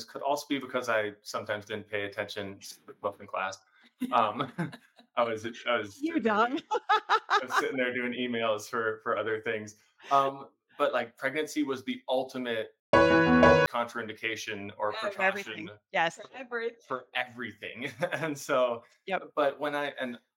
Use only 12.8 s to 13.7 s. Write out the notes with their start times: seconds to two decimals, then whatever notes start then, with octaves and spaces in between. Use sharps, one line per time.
12.93 E3 B4 C#5
13.10 E3
13.26 E2
13.43 D#3 B4 C#5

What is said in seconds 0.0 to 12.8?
could also be because I sometimes didn't pay attention in class. Um, I was, I was, you dumb. I was sitting there doing emails for for other things. Um, but like pregnancy was the ultimate